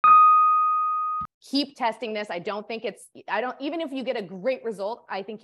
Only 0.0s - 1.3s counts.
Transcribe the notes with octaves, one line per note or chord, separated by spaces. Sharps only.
D#6